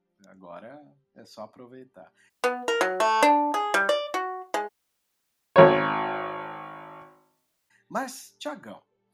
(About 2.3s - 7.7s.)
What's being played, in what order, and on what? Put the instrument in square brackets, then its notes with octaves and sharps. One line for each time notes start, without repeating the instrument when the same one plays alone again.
[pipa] B3
A#4
F#3
A3
D4
G#4
G3
D5
F#4
G#3
[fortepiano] G#1 C#5